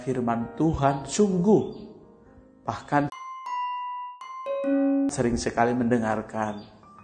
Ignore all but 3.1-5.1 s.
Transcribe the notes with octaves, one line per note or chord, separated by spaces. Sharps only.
C6
B5
C6
C#5
C#4